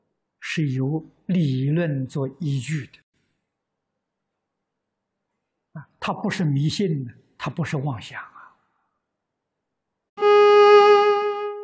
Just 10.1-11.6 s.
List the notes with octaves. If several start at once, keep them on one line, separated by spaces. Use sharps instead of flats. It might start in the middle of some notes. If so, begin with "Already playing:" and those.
G#4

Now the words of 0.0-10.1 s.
是由理论做依据的，啊，它不是迷信的，它不是妄想